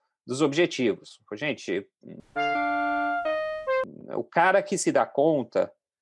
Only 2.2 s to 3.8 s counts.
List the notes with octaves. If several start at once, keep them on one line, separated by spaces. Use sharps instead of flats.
D3 F5
D4
D#5
C5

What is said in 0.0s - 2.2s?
dos objetivos. Gente,